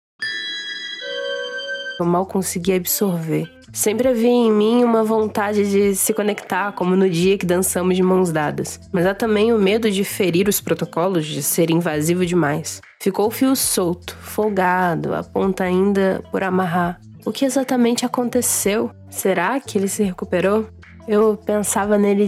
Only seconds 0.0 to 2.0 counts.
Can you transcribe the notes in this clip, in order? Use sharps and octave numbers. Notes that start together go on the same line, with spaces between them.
G#6 A6 B6
B4 C#5 G6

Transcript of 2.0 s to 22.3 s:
eu mal conseguia absorver. Sempre havia em mim uma vontade de se conectar, como no dia que dançamos de mãos dadas. Mas há também o medo de ferir os protocolos, de ser invasivo demais. Ficou o fio solto, folgado, a ponta ainda por amarrar. O que exatamente aconteceu? Será que ele se recuperou? Eu pensava nele